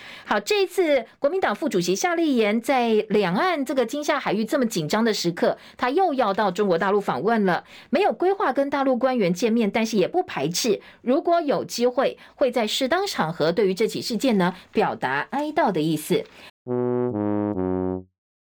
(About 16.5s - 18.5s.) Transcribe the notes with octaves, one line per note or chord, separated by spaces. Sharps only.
B2
G#2
F#2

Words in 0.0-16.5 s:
好，这一次国民党副主席夏立言在两岸这个金厦海域这么紧张的时刻，他又要到中国大陆访问了。没有规划跟大陆官员见面，但是也不排斥，如果有机会，会在适当场合对于这起事件呢，表达哀悼的意思。